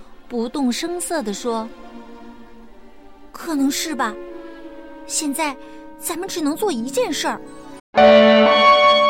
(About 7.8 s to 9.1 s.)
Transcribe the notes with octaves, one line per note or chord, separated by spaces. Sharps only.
A3 D5 F#5
C#6